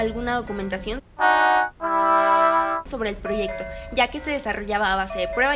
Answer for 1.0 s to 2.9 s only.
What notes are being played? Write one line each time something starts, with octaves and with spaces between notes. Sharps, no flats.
D4 D#4 F#4 F#5 G#5
G3 E4